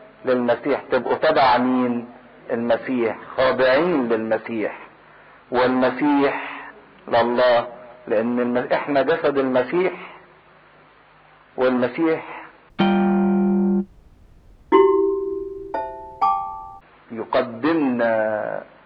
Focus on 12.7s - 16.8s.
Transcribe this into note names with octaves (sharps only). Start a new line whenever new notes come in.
G3 F4 G5
E4 F#4 G4 B5 C6
C5 E5 A5
G5 A5 D6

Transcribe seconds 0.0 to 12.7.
للمسيح؟ تبقوا تبع مين؟ المسيح. خاضعين للمسيح. والمسيح لله لأن. إحنا جسد المسيح والمسيح